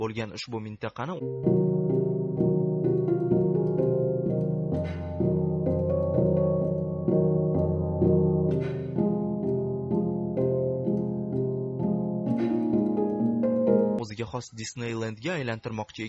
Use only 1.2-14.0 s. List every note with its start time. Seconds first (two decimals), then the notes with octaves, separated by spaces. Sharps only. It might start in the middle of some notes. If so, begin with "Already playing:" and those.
Already playing: C3 A#4
1.43 D#3 F#3
1.90 C3
2.37 D#3 F#3
2.84 C3 F#4
3.08 F4
3.31 D#3 F#3 F#4
3.55 G#4
3.77 C3 C5
4.26 D#3 F#3
4.72 F2
5.20 D#3 F#3
5.66 F2 C5
5.89 C#5
6.14 D#3 F#3 C5
6.37 C#5
6.61 F2
7.08 D#3 F#3
7.54 F2
8.01 D#3 F#3
8.48 C3
8.96 F3 G#3
9.43 C3
9.91 F3 G#3
10.37 C3 C5
10.84 F3 G#3
11.32 C3
11.79 F3 G#3
12.26 A#2 C#4
12.39 F4
12.50 D#4
12.73 G#3 F4
12.97 G#4
13.20 A#2
13.43 C5
13.67 G#3 A#4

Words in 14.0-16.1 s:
o'ziga xos disneylendga aylantirmoqchi